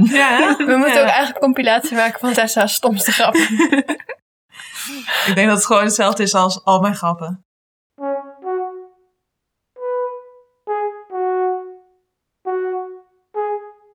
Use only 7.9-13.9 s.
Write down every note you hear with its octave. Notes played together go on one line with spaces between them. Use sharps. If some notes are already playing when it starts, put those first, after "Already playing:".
C#4
F#4
B4
G#4
F#4
F#4
G#4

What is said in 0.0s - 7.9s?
Ja, We moeten ook eigenlijk een compilatie maken van Tessa's stomste grap. Ik denk dat het gewoon hetzelfde is als al mijn grappen.